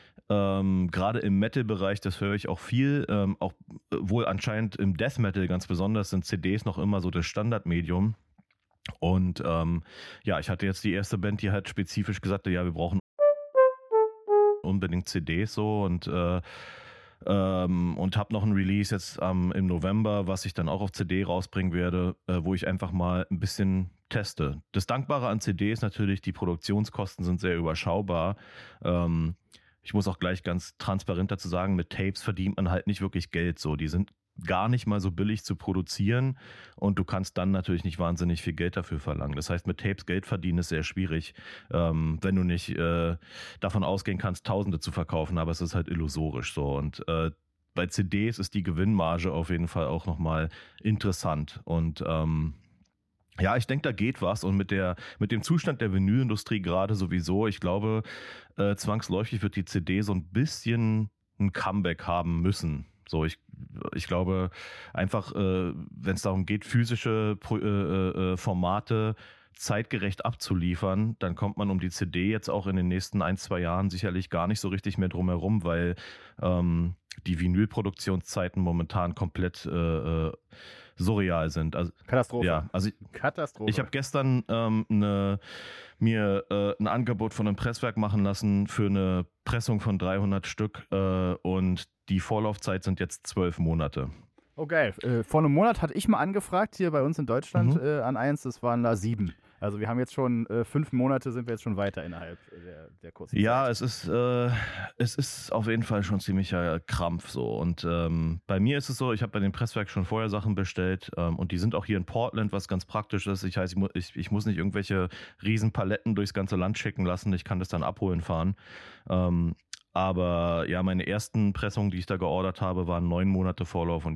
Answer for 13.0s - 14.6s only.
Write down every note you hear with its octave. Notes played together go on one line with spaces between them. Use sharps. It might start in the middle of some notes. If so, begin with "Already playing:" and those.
D5
C5
A4
G#4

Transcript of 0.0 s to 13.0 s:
ähm, gerade im Metal-Bereich, das höre ich auch viel, ähm, auch äh, wohl anscheinend im Death Metal ganz besonders sind CDs noch immer so das Standardmedium. Und ähm, ja, ich hatte jetzt die erste Band, die halt spezifisch gesagt hat, ja, wir brauchen